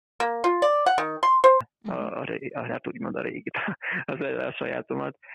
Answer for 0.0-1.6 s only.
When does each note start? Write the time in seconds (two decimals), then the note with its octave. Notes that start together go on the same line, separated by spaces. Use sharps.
0.20 A#3
0.44 F4
0.62 D5
0.86 F#5
0.98 D#3
1.23 C6
1.44 C5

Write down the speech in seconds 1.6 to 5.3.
a, a, a, a, hát úgymond a régit, az a sajátomat,